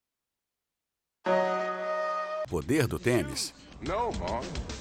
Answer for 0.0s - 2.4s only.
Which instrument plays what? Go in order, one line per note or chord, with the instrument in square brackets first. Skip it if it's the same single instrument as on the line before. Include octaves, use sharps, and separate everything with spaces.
[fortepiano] F#3 [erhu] D#5
[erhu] D#5